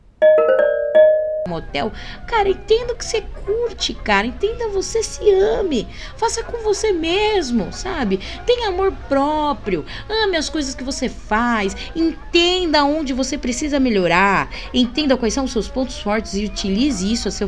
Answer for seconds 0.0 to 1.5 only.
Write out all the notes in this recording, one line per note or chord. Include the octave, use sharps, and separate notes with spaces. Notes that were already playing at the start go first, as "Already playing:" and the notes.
D#5
A#4
C5
D5
D#5